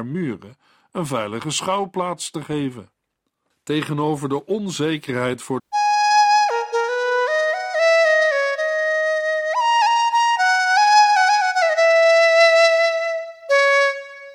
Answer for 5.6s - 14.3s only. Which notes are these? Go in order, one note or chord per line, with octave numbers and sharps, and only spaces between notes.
G#5
A#4
A#4
B4
D#5
F#5
D#5
E5
D#5
C#5
D#5
B5
A#5
G#5
A#5
A#5
F#5
G#5
F#5
G#5
F#5
F#5
E5
D#5
E5
C#5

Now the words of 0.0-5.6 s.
muren een veilige schouwplaats te geven. Tegenover de onzekerheid voor